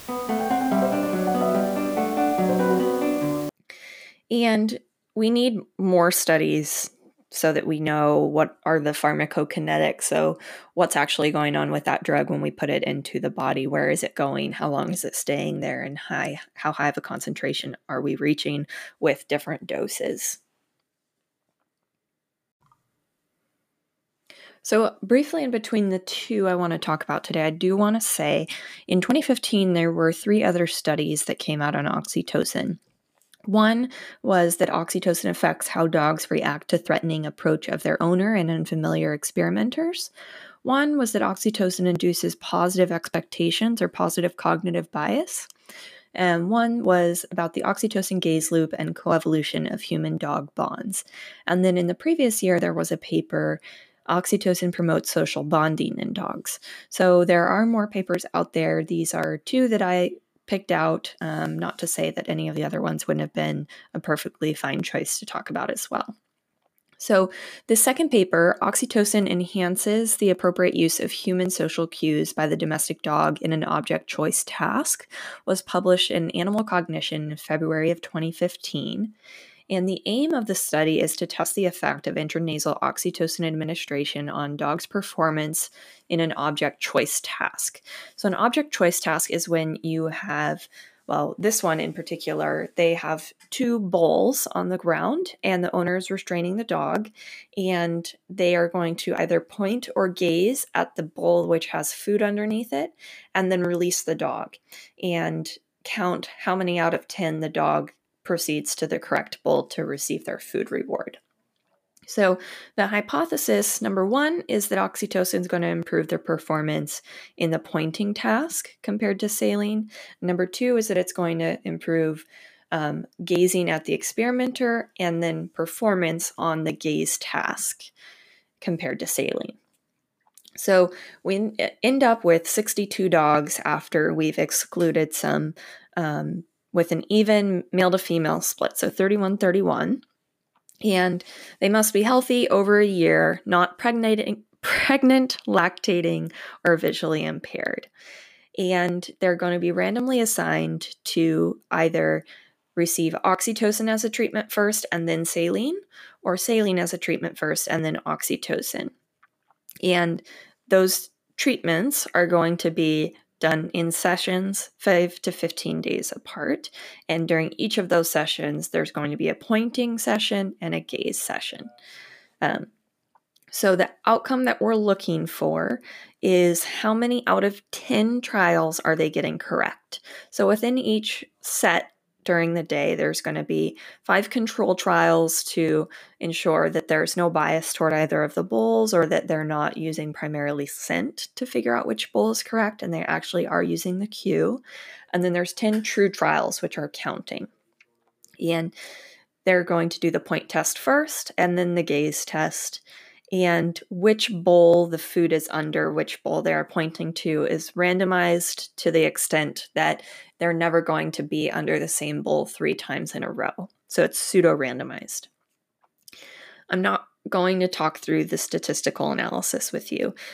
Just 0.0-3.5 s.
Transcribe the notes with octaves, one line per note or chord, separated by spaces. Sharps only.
B3
A3 F#5
G5
C4 F#5
G5
G3 E5
C5
D4 D5
D5
F#3 D5
F#5
B3
E5
G3 D5
D4 D5
A3 F#5
D4 F#5
F#3 D5
C5
C4 B4
F#4
B3
D4
D3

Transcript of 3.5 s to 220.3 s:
And we need more studies so that we know what are the pharmacokinetics. So, what's actually going on with that drug when we put it into the body? Where is it going? How long is it staying there? And high, how high of a concentration are we reaching with different doses? So, briefly in between the two I want to talk about today, I do want to say in 2015, there were three other studies that came out on oxytocin. One was that oxytocin affects how dogs react to threatening approach of their owner and unfamiliar experimenters. One was that oxytocin induces positive expectations or positive cognitive bias. And one was about the oxytocin gaze loop and coevolution of human dog bonds. And then in the previous year, there was a paper Oxytocin promotes social bonding in dogs. So there are more papers out there. These are two that I picked out. Um, not to say that any of the other ones wouldn't have been a perfectly fine choice to talk about as well. So, the second paper, Oxytocin Enhances the Appropriate Use of Human Social Cues by the Domestic Dog in an Object Choice Task, was published in Animal Cognition in February of 2015. And the aim of the study is to test the effect of intranasal oxytocin administration on dogs' performance in an object choice task. So, an object choice task is when you have well, this one in particular, they have two bowls on the ground, and the owner is restraining the dog, and they are going to either point or gaze at the bowl which has food underneath it, and then release the dog and count how many out of 10 the dog proceeds to the correct bowl to receive their food reward. So, the hypothesis number one is that oxytocin is going to improve their performance in the pointing task compared to saline. Number two is that it's going to improve um, gazing at the experimenter and then performance on the gaze task compared to saline. So, we end up with 62 dogs after we've excluded some um, with an even male to female split, so 31 31 and they must be healthy over a year, not pregnant, pregnant, lactating, or visually impaired. And they're going to be randomly assigned to either receive oxytocin as a treatment first and then saline, or saline as a treatment first and then oxytocin. And those treatments are going to be done in sessions, 5 to 15 days apart. And during each of those sessions, there's going to be a pointing session and a gaze session. Um, so, the outcome that we're looking for is how many out of 10 trials are they getting correct? So, within each set during the day. There's going to be five control trials to ensure that there's no bias toward either of the bulls or that they're not using primarily scent to figure out which bull is correct and they actually are using the cue. And then there's 10 true trials, which are counting. And they're going to do the point test first and then the gaze test and which bowl the food is under, which bowl they are pointing to, is randomized to the extent that they're never going to be under the same bowl three times in a row. So it's pseudo randomized. I'm not going to talk through the statistical analysis with you.